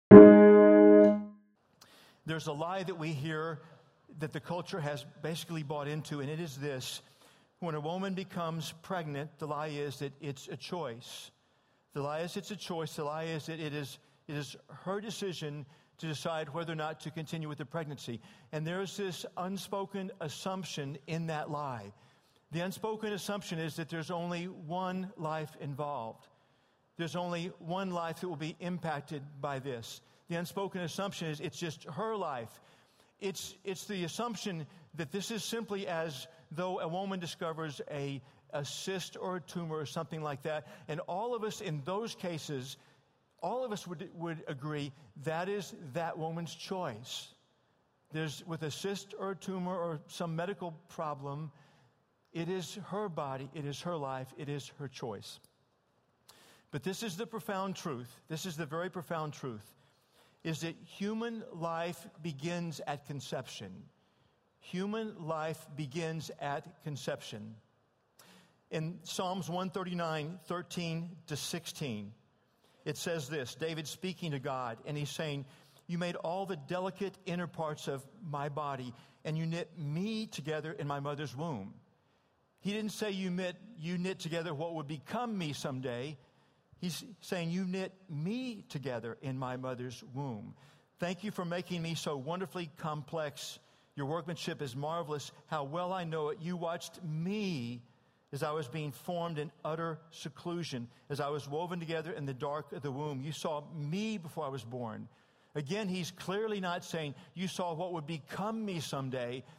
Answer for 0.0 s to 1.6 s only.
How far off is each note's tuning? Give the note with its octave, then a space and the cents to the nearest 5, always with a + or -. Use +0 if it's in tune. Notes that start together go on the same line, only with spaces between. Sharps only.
G#3 +0 D#4 +0